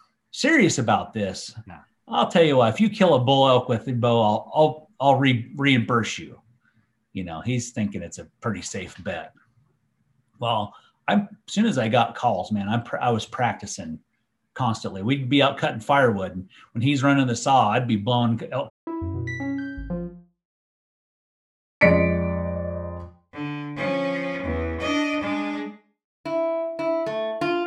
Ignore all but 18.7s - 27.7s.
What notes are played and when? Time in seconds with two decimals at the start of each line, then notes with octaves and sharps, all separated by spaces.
18.87 E4
19.02 F#2
19.14 B2
19.27 B6
19.40 C#4
19.58 G6
19.77 G#1
19.90 F3
21.81 F2 G#3 D5 B6 C#7 D7
23.33 D3
23.76 F3 C#4
24.42 E2
24.80 D4 D#5
25.20 G#3 D4
26.25 E4
26.79 E4
27.06 A3
27.41 F4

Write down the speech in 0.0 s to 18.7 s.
serious about this." Yeah. I'll tell you what, if you kill a bull elk with a bow, I'll I'll, I'll re- reimburse you. You know, he's thinking it's a pretty safe bet. Well, I as soon as I got calls, man, I'm pr- I was practicing constantly. We'd be out cutting firewood, and when he's running the saw, I'd be blowing elk